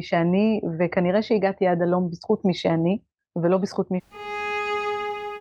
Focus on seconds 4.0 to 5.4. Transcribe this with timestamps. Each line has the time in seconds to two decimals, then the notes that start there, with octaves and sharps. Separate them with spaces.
4.16 G#4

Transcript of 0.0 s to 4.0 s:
שאני, וכנראה שהגעתי עד הלום בזכות מי שאני, ולא בזכות מי